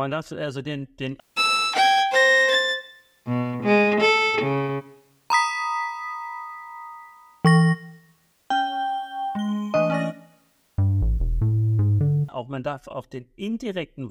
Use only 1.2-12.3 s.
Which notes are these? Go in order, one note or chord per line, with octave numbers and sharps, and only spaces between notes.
E6
G5 G#6
C5 A#6
A6
B2
G#3
A4
C#3
A#5 B5 D#6 B6
E3 C#6 A#6
C#4 G5
G#3 G7
E3 A3 D4 D#5
C#4 D5 A#6
G2
A1
E1
A2
G#2
D3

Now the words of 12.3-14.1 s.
auch man darf auch den indirekten